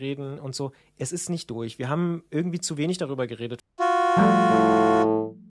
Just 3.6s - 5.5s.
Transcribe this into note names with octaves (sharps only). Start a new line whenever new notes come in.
F4 F#4
F3 G3 A3
A2